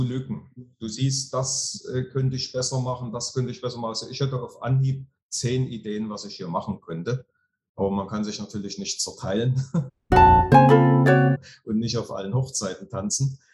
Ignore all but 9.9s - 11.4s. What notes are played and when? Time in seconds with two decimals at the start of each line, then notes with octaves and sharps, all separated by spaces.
10.12 D#1 A#1 F2 F#4 A5
10.52 C#3 A#3 C4 C5 G#5
10.69 F4 A4 B5
11.06 F#4 C#5 D5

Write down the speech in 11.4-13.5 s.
und nicht auf allen Hochzeiten tanzen.